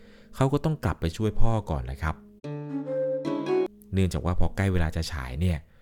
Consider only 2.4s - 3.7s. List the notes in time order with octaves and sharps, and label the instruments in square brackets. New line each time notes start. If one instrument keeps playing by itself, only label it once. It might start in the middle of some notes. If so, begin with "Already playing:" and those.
[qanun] D3
[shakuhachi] C#4
C5
[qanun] G#3 C#4 E4 [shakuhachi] D4
[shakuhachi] F#4 [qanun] C#5 G#5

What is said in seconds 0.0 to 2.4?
เขาก็ต้องกลับไปช่วยพ่อก่อนแหละครับ